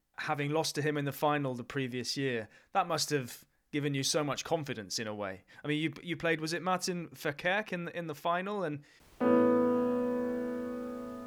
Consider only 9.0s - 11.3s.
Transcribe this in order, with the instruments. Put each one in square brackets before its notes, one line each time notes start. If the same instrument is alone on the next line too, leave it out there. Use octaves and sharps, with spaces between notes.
[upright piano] A2 E3 A3 C#4 [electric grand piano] B3